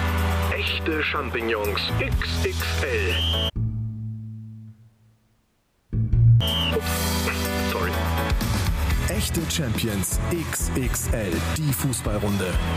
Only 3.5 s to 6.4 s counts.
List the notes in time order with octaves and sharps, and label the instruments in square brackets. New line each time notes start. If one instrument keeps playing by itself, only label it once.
[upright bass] A2
A2
A#2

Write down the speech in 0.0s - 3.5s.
hei. Echte Champignons XXL.